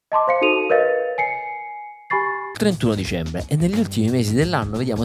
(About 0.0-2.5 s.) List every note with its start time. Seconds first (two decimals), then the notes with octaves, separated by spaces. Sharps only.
0.12 D#5 A5 C6 D6
0.27 C5 F5 C#7
0.41 D#4 F#4 A4 D#7 F7
0.70 A#4 B4 C#5 D#5 F5 A6
1.18 G#5 C7 C#7
2.10 G4 G#5 B5 C#6 A6 C7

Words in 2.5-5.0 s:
31 dicembre e negli ultimi mesi dell'anno vediamo